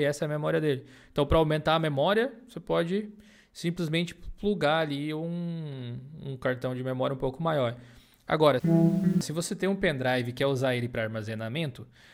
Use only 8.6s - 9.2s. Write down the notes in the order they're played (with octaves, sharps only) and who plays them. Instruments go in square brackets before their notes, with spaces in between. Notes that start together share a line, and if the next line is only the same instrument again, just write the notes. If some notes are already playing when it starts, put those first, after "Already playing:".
[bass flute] E3 [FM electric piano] F3 G3
[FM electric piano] E3 F#3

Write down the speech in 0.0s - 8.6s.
essa é a memória dele. Então, para aumentar a memória, você pode simplesmente plugar ali um, um cartão de memória um pouco maior. Agora,